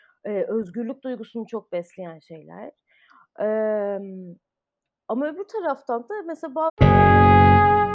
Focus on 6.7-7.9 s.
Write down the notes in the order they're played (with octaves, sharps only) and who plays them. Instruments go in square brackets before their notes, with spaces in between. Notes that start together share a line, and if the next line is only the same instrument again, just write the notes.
[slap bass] F#1 B2 [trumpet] G#4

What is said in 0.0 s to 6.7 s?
e, özgürlük duygusunu çok besleyen şeyler. E, ama öbür taraftan da mesela